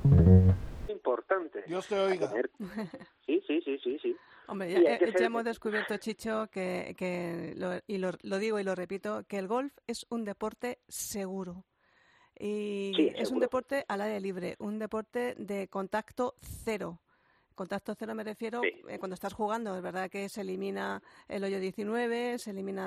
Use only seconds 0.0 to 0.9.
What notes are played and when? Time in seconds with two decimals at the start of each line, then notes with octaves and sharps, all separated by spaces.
0.05 C#3
0.12 F2
0.19 E2
0.26 F#2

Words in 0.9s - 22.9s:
importante. Dios te oiga. Sí, sí, sí, sí, sí. Hombre, ya, eh, ya hemos descubierto, Chicho, que, que lo, y lo, lo, digo y lo repito, que el golf es un deporte seguro. Y es un deporte al aire libre, un deporte de contacto cero. Contacto cero me refiero eh, cuando estás jugando, es verdad que se elimina el hoyo 19, se elimina